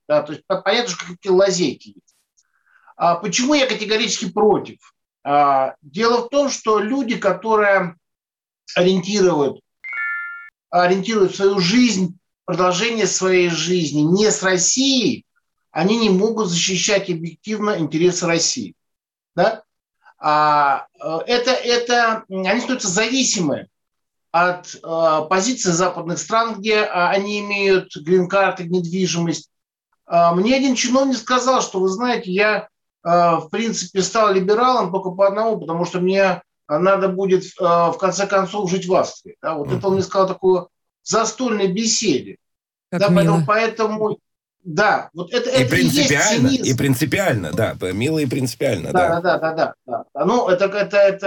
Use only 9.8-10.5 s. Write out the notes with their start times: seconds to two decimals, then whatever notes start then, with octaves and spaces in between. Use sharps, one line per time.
9.84 C7
9.89 C#7
9.93 F6
9.97 A6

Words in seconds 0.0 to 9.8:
Да, то есть понятно, что какие лазейки есть. А почему я категорически против? А, дело в том, что люди, которые ориентируют,